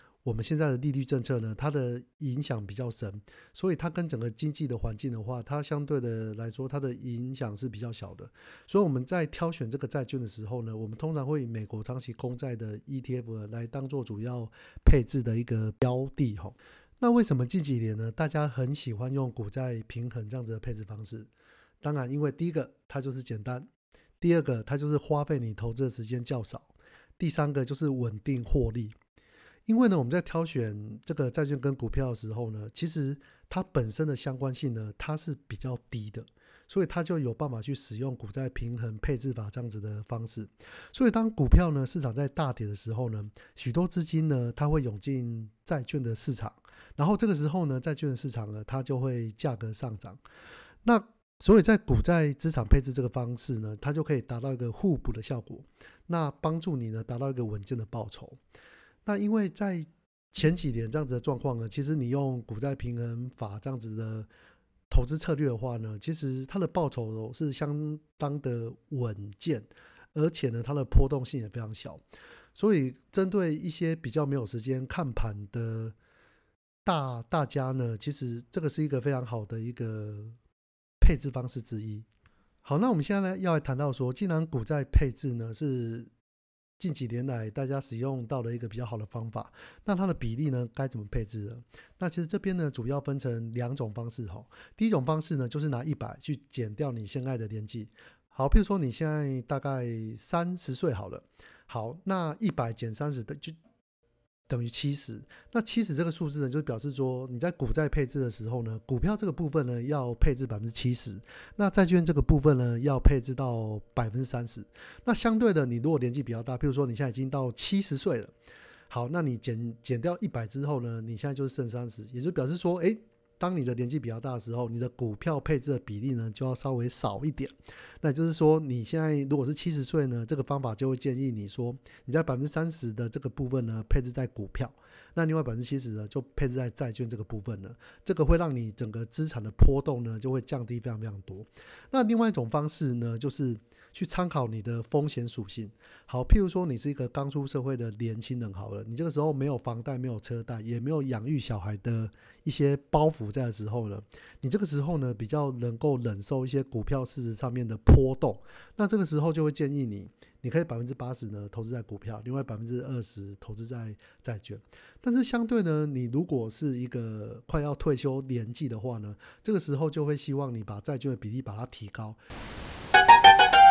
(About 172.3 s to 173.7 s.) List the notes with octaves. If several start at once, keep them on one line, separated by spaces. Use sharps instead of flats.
F#5 G#5
G#5 A#5
G5 A5
F#5 G#5
F5 G5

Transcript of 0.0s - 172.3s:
我们现在的利率政策呢，它的影响比较深，所以它跟整个经济的环境的话，它相对的来说，它的影响是比较小的。所以我们在挑选这个债券的时候呢，我们通常会以美国长期公债的 ETF 来当做主要 配置的一个标的哈。那为什么近几年呢，大家很喜欢用股债平衡这样子的配置方式？当然，因为第一个它就是简单，第二个它就是花费你投资的时间较少，第三个就是稳定获利。因为呢，我们在挑选这个债券跟股票的时候呢，其实它本身的相关性呢，它是比较低的，所以它就有办法去使用股债平衡配置法这样子的方式。所以当股票呢市场在大跌的时候呢，许多资金呢它会涌进债券的市场，然后这个时候呢，债券的市场呢它就会价格上涨。那所以在股债资产配置这个方式呢，它就可以达到一个互补的效果，那帮助你呢达到一个稳健的报酬。那因为在前几年这样子的状况呢，其实你用股债平衡法这样子的投资策略的话呢，其实它的报酬是相当的稳健，而且呢它的波动性也非常小。所以针对一些比较没有时间看盘的大大家呢，其实这个是一个非常好的一个配置方式之一。好，那我们现在呢要来谈到说，既然股债配置呢是。近几年来，大家使用到了一个比较好的方法，那它的比例呢，该怎么配置呢？那其实这边呢，主要分成两种方式哈。第一种方式呢，就是拿一百去减掉你现在的年纪。好，譬如说你现在大概三十岁好了，好，那一百减三十的就。等于七十，那七十这个数字呢，就表示说你在股债配置的时候呢，股票这个部分呢要配置百分之七十，那债券这个部分呢要配置到百分之三十。那相对的，你如果年纪比较大，譬如说你现在已经到七十岁了，好，那你减减掉一百之后呢，你现在就是剩三十，也就表示说，哎，当你的年纪比较大的时候，你的股票配置的比例呢就要稍微少一点。那就是说，你现在如果是七十岁呢，这个方法就会建议你说，你在百分之三十的这个部分呢配置在股票，那另外百分之七十呢就配置在债券这个部分呢，这个会让你整个资产的波动呢就会降低非常非常多。那另外一种方式呢，就是去参考你的风险属性。好，譬如说你是一个刚出社会的年轻人，好了，你这个时候没有房贷、没有车贷，也没有养育小孩的一些包袱在的时候呢，你这个时候呢比较能够忍受一些股票市值上面的波动。那这个时候就会建议你，你可以百分之八十呢投资在股票，另外百分之二十投资在债券。但是相对呢，你如果是一个快要退休年纪的话呢，这个时候就会希望你把债券的比例把它提高，